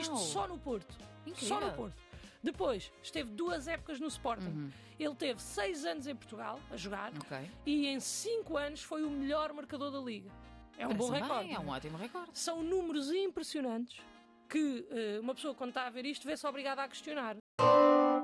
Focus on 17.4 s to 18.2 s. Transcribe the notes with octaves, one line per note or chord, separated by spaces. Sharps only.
B3 C4 D4